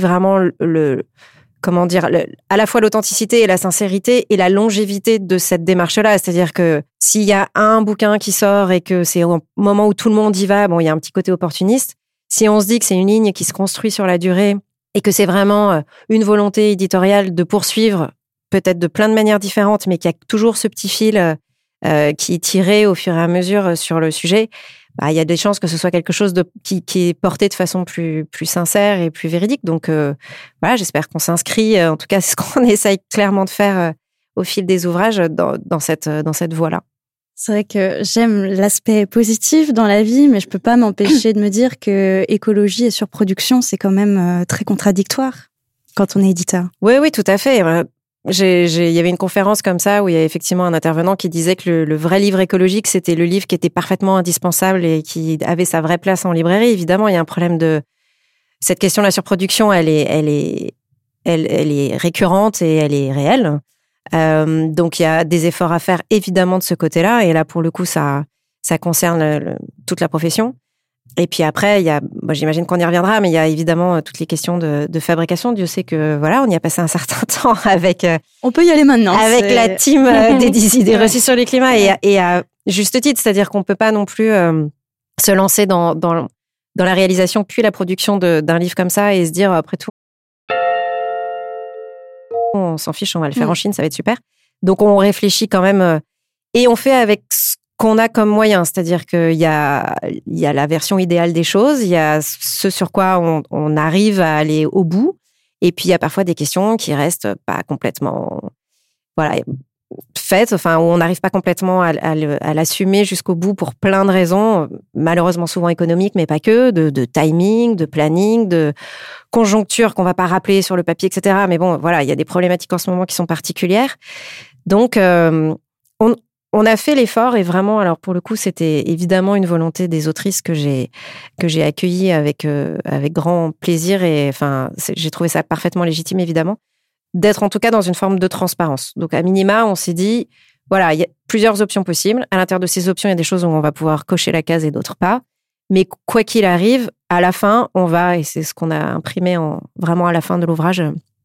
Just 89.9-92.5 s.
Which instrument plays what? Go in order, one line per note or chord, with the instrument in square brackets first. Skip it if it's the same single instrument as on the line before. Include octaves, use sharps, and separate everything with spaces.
[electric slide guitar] A4 F5 [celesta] C5 A#6
[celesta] A#4 F5